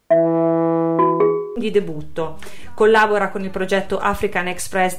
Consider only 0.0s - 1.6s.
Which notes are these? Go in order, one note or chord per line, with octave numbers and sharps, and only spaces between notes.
E3 E5
F#4
G#4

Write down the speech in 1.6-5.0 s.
di debutto. Collabora con il progetto African Express